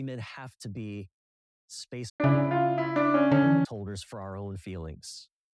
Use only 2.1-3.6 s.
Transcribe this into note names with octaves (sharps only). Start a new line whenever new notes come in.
D4
C#3 E4
F4
E4
D4
C#4
D3 C#4
E3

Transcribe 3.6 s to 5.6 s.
holders for our own feelings